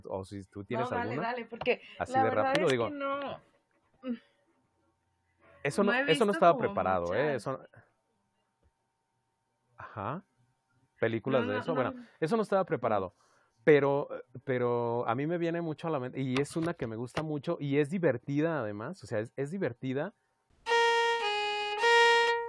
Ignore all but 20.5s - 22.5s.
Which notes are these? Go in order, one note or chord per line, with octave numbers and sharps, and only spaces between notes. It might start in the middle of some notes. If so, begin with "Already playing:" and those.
A#4
G#4
A#4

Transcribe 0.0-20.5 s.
o si tú tienes no, alguna. Dale, dale, porque así la de verdad rápido es digo. Que no... Eso no, eso no estaba preparado, ¿eh? Eso... Ajá. Películas de eso. Bueno, eso no estaba preparado. Pero, pero a mí me viene mucho a la mente, y es una que me gusta mucho, y es divertida además, o sea, es, es divertida,